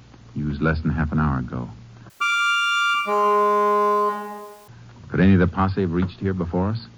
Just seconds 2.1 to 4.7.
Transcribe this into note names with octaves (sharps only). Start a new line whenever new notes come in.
D6 F6
G#3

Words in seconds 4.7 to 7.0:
Could any of the posse have reached here before us?